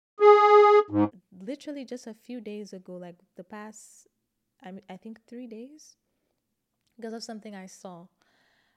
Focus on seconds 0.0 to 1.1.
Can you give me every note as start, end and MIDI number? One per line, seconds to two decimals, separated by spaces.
0.20 0.79 68
0.90 1.04 44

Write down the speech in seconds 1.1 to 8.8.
literally just a few days ago like the past i mean i think 3 days because of something i saw